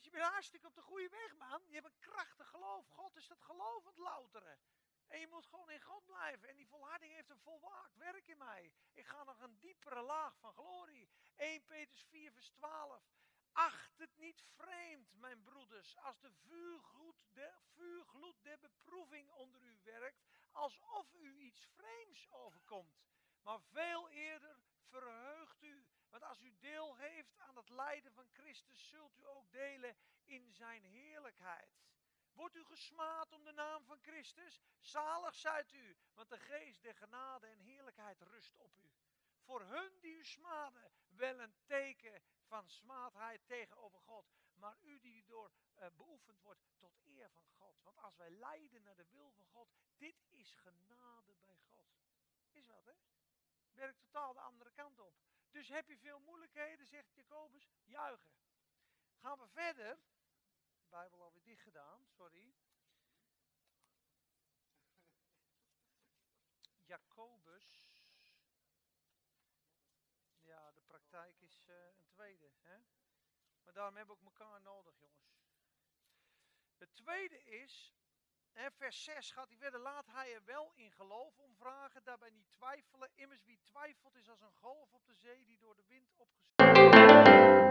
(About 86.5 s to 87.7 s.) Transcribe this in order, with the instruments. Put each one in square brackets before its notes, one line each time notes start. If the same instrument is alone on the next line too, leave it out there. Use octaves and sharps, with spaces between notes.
[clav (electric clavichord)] A1 C4
G4 C5
A2 A3 C4
D4
G2 C4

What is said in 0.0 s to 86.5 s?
Je bent hartstikke op de goede weg man. Je hebt een krachtig geloof. God is dat geloof het louteren. En je moet gewoon in God blijven. En die volharding heeft een volwaakt werk in mij. Ik ga nog een diepere laag van glorie. 1 Petrus 4 vers 12. Acht het niet vreemd, mijn broeders, als de vuurgloed, de vuurgloed der beproeving onder u werkt, alsof u iets vreemds overkomt. Maar veel eerder verheugt u, want als u deel heeft aan het lijden van Christus, zult u ook delen in zijn heerlijkheid. Wordt u gesmaad om de naam van Christus? Zalig zijt u, want de geest der genade en heerlijkheid rust op u. Voor hun die u smaden, wel een teken van smaadheid tegenover God. Maar u die door eh, beoefend wordt tot eer van God. Want als wij lijden naar de wil van God, dit is genade bij God. Is wat, hè? Werkt totaal de andere kant op. Dus heb je veel moeilijkheden, zegt Jacobus, juichen. Gaan we verder. De Bijbel alweer dicht gedaan, sorry. Jacobus. Ja, de praktijk is eh, een tweede. Hè? Maar daarom hebben we ook elkaar nodig, jongens. Het tweede is, vers 6 gaat hij verder, laat hij er wel in geloof om vragen, daarbij niet twijfelen. Immers wie twijfelt is als een golf op de zee die door de wind